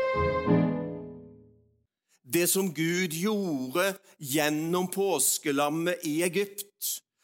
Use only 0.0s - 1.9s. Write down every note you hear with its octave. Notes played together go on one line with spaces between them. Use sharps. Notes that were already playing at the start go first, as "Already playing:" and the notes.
Already playing: C5
D#2 C#3 E3 G#3
A2 E3 G#3 B3 D4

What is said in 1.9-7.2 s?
det som Gud gjorde gjennom påskelammet i Egypt.